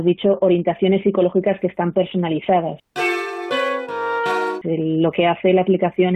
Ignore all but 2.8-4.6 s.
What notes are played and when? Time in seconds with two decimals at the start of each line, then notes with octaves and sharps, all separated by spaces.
2.96 F4 G4 A4
3.51 C4 B4 C#5
3.88 G#2 A#4
4.25 G#3 D#4 F#4